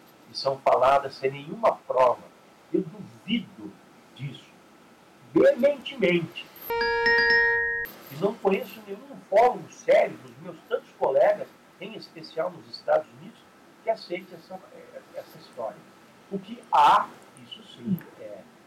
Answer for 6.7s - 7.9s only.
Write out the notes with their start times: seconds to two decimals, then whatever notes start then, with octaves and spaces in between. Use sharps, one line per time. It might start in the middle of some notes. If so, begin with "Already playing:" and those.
Already playing: A#4
6.81 G#6
7.06 A#6
7.18 G#6
7.30 A#6